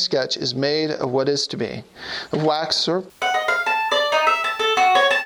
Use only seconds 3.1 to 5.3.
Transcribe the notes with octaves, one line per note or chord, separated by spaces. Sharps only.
F#5
D#5
F5
A5
D5
D#4
E5
A5
A4
F#4
C#5
A5